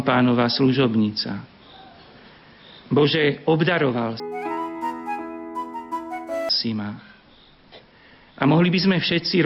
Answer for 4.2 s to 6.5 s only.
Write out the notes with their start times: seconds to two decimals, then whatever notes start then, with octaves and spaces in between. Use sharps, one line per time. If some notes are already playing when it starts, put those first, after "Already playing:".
Already playing: E3 B3 G#4
4.32 F#5
4.42 G#5
4.45 E4 A#5
4.57 B5
4.82 B3 A#5
5.06 G#5
5.19 E4
5.55 B3 B5
5.74 A#5
5.92 E4 B5
6.11 F#5
6.28 C#4 E5